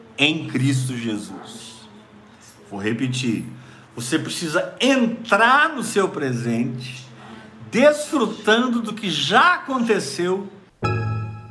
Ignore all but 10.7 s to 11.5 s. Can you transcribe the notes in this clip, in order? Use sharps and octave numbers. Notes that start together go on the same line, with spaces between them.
G#1 F#2 A2 G#5 E6 D#7